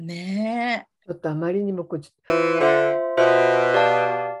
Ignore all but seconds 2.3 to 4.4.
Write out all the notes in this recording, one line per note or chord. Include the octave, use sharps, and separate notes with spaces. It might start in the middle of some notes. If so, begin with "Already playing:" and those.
Already playing: E3 F4 C5 E5
D3 F4 C5 E5
B2 F4 C5 E5
G4 D5 F5 A5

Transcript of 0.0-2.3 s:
ねちょっとあまりにもこうち